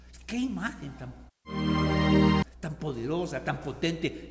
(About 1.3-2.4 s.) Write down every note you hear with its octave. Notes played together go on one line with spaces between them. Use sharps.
D#2 D#3 G3 C6
A#5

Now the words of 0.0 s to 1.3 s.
Qué imagen tan,